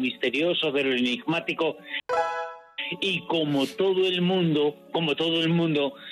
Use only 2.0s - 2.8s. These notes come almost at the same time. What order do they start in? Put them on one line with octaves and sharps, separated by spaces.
B4 E5 G#5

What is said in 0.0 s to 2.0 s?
misterioso, de lo enigmático